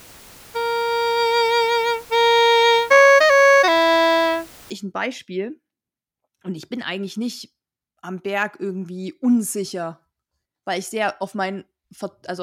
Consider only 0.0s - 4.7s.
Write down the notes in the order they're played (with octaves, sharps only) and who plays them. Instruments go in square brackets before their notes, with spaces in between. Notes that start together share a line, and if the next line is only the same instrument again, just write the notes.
[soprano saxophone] A#4
A#4
C#5
D#5
C#5
F#4
E4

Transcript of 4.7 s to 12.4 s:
ich ein Beispiel und ich bin eigentlich nicht am Berg irgendwie unsicher, weil ich sehr auf mein, also